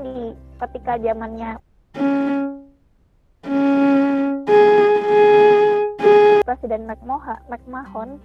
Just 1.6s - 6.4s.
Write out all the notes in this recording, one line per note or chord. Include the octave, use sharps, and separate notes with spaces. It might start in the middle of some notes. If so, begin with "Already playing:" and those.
C#4
C#4
G#4
G#4
G#4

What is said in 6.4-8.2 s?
presiden McMahon McMahon